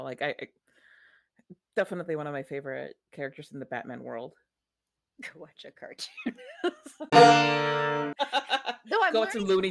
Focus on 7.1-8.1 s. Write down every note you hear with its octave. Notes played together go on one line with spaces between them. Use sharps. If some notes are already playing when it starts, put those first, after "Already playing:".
D3 A#3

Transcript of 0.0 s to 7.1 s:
Like I, I definitely one of my favorite characters in the Batman world. Go watch a cartoon.